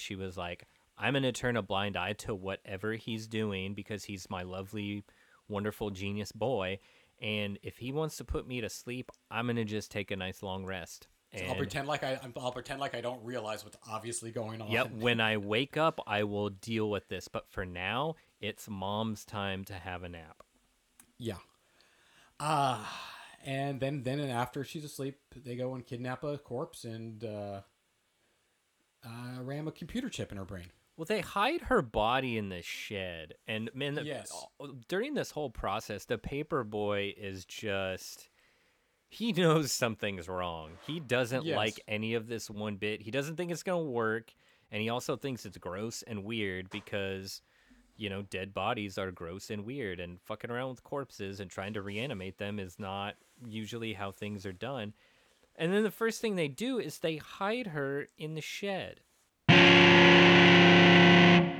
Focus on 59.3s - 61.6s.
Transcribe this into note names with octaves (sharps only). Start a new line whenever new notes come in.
F3 C#4